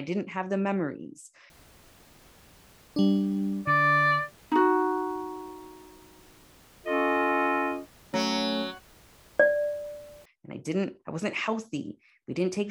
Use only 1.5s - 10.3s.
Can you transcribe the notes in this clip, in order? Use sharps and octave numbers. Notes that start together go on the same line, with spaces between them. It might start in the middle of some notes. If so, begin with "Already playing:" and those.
G3 D4
D3 D5 D6
D#4 F#4
C#4 F4 A4 D#5
F#3 A3 C#4
D5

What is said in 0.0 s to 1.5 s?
I didn't have the memories